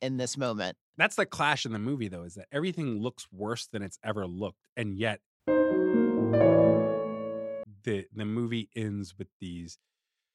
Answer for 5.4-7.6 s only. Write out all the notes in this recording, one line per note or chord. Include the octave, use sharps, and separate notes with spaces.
D#4 C5
F#3
A#3
A2
D5
E3 C#5
A3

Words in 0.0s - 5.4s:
the, in this moment. That's the clash in the movie though is that everything looks worse than it's ever looked and yet